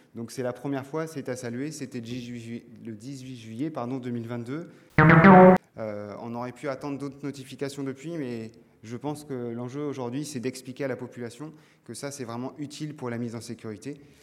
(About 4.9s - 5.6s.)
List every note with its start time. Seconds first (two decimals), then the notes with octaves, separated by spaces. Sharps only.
4.98 D#3
5.09 E3
5.24 G3
5.30 F#3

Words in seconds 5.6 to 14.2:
Euh, on aurait pu attendre d'autres notifications depuis, mais je pense que l'enjeu aujourd'hui, c'est d'expliquer à la population que ça, c'est vraiment utile pour la mise en sécurité.